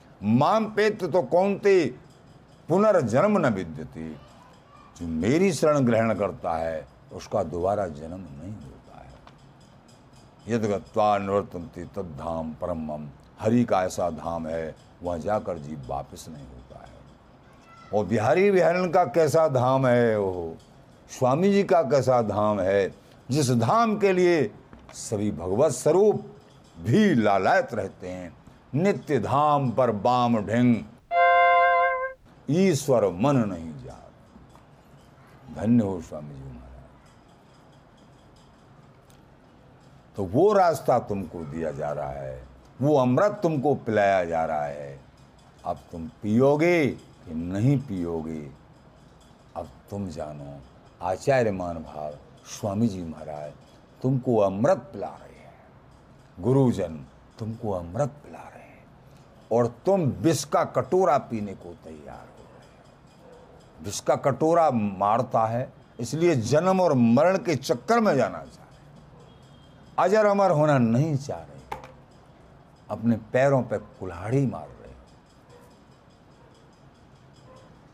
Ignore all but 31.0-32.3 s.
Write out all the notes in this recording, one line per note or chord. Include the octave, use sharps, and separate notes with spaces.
C5 F5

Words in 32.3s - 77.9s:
ईश्वर मन नहीं जा धन्य हो स्वामी जी महाराज। तो वो रास्ता तुमको दिया जा रहा है, वो अमृत तुमको पिलाया जा रहा है। अब तुम पियोगे कि नहीं पियोगे? अब तुम जानो, आचार्य मान भाव स्वामी जी महाराज तुमको अमृत पिला रहे हैं। गुरुजन तुमको अमृत पिला रहे हैं। और तुम विष का कटोरा पीने को तैयार हो रहे विष का कटोरा मारता है, इसलिए जन्म और मरण के चक्कर में जाना चाह रहे अजर अमर होना नहीं चाह रहे। अपने पैरों पर पे कुल्हाड़ी मार रहे